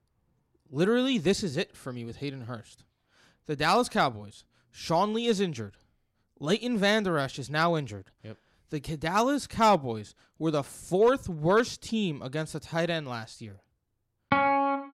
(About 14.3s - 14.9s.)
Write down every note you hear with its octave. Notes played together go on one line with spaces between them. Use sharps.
C#4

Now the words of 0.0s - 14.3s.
literally, this is it for me with Hayden Hurst. The Dallas Cowboys, Sean Lee is injured. Leighton Vander Esch is now injured. Yep. The Dallas Cowboys were the fourth worst team against the tight end last year.